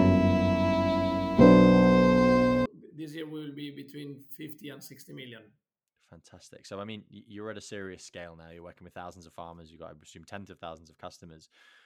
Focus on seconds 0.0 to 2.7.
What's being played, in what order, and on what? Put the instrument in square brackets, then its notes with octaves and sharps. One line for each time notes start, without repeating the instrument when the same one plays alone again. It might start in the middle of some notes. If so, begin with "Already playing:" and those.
Already playing: [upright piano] G1 F#2 F#3 [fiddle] E4
[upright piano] B1 B2 F#3 B3 D4 [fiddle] C5